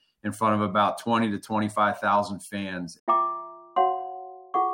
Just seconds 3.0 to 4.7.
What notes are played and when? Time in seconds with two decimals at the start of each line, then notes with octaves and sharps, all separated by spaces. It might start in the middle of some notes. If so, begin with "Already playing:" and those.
3.08 F4 E5 G5 A#5 D6
3.76 F#4 C#5 F5 F#5 C6
4.54 F4 G#4 F#5 C#6